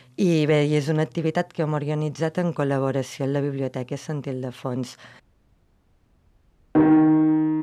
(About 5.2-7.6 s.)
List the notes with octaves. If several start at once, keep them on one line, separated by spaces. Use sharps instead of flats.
D#3